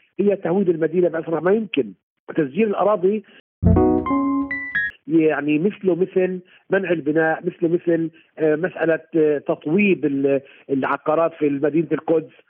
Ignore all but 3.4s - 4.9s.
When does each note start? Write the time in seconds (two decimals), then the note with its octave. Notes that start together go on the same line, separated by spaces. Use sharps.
3.63 A#1 F2 F3 A3
3.76 B3 D#4 F#4
4.06 C#4 C6
4.51 B6
4.75 G#6 A#6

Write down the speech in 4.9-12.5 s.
يعني مثله مثل منع البناء مثله مثل مسألة تطويب العقارات في مدينة القدس.